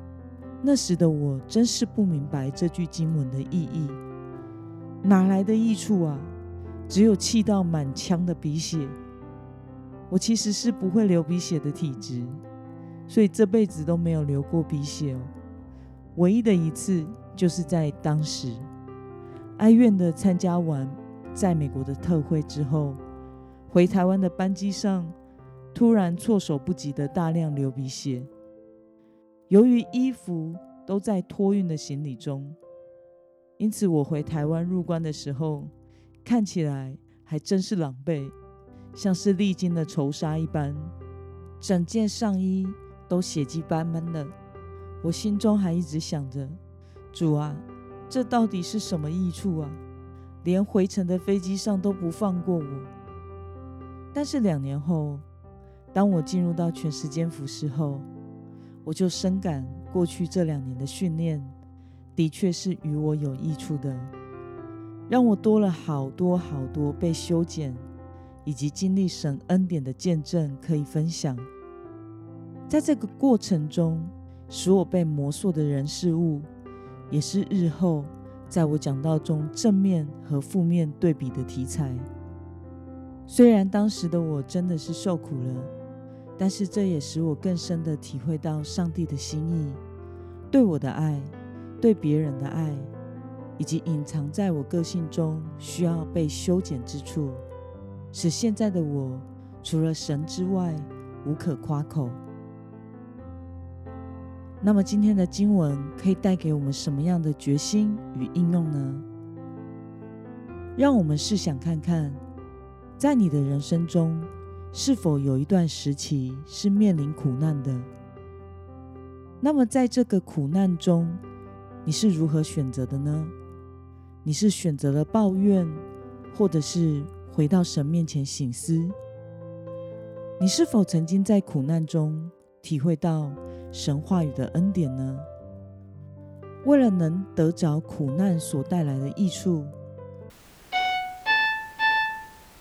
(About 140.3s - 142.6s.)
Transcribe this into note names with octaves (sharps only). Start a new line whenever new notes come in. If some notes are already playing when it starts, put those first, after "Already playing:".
F#5
A5
A5